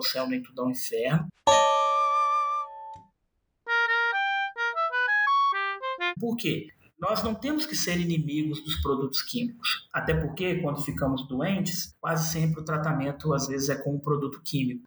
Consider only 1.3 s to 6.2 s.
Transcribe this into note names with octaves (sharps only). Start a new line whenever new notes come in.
C#5 D#5 A5 D6
A#4
A#4
G5
A#4
E5
B4
G#5
C#6
G4
C5
F4